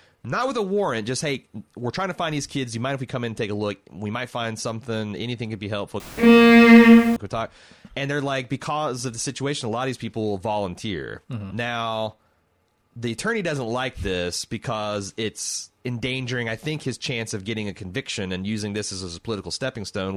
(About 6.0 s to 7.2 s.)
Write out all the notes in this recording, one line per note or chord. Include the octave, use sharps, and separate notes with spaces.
A#3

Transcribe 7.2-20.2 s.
Could talk. And they're like, because of the situation, a lot of these people will volunteer. Mm-hmm. Now, the attorney doesn't like this because it's endangering, I think, his chance of getting a conviction and using this as a political stepping stone.